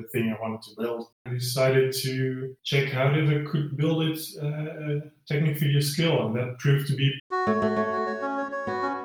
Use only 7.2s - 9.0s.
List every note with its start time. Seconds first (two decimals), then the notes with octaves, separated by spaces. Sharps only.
7.31 F#4
7.47 A3 C#5
7.61 A3 F#4
7.76 A3 C#5
7.92 F#4
8.06 C#5
8.22 C#4
8.37 C#5
8.52 C#5
8.67 B3 F#4
8.82 C#4